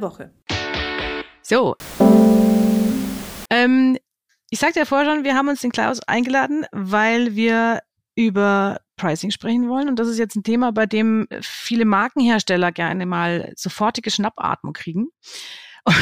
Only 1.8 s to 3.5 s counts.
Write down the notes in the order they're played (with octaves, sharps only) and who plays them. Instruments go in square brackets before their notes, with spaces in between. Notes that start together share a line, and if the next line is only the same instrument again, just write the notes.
[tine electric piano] G3 A3 C4